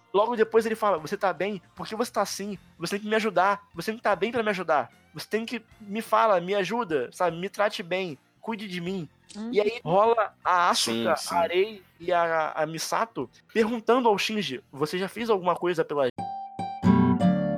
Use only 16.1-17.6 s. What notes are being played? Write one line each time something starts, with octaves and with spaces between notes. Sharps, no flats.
G5
G5
F#2 B2 G3 A3
D2 G2 F#3 D5 F5